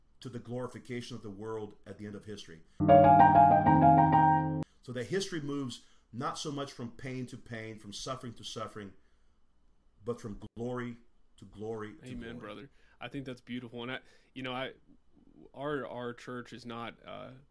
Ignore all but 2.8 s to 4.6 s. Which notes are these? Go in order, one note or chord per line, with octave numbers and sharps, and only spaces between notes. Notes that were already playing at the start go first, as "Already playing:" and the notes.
Already playing: G2 D#3
C#5 F5
F5 G#5
G5 A#5
F5 G#5
D#5 G5
F2 D#3 G5 A#5
F5 G#5
G5 A#5
G5 A#5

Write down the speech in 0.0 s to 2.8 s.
to the glorification of the world at the end of history.